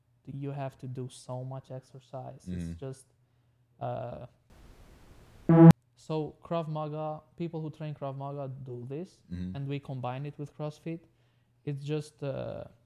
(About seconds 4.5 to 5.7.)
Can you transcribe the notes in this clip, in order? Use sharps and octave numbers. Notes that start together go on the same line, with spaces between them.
E3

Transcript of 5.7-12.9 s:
so Krav Maga. People who train Krav Maga do this hmm and we combine it with CrossFit. It's just uh,